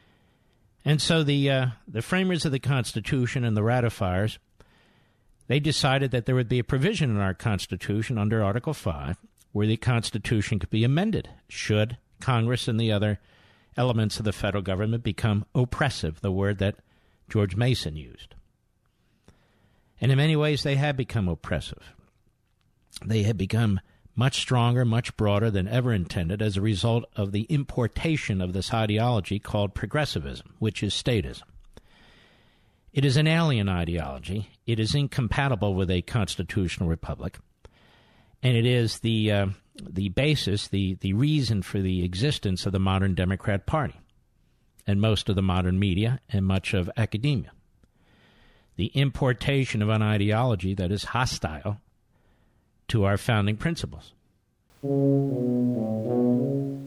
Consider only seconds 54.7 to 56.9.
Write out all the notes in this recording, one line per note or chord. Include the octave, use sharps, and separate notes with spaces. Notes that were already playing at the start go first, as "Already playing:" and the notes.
C#3
B2
A2
B2
C#3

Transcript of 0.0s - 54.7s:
And so the uh, the framers of the Constitution and the ratifiers they decided that there would be a provision in our Constitution under Article 5 where the Constitution could be amended should Congress and the other elements of the federal government become oppressive, the word that George Mason used. And in many ways, they have become oppressive. They have become much stronger, much broader than ever intended as a result of the importation of this ideology called progressivism, which is statism. It is an alien ideology. It is incompatible with a constitutional republic, and it is the uh, the basis, the the reason for the existence of the modern Democrat Party, and most of the modern media and much of academia. The importation of an ideology that is hostile to our founding principles.